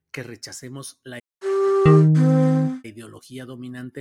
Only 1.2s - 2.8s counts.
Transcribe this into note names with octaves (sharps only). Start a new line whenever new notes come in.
G4
D#3
C4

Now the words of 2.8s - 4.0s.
ideología dominante